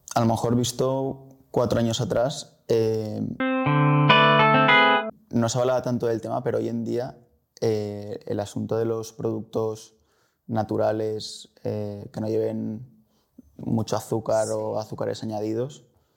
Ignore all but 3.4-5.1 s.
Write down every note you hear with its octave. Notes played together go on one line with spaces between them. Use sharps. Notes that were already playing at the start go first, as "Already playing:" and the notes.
Already playing: C4 C5
D3
A3 B4 D5
A4
C4
G#4 B4